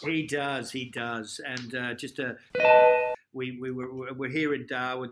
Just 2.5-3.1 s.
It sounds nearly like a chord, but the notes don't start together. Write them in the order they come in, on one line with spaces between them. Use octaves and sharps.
B4 D#5 A5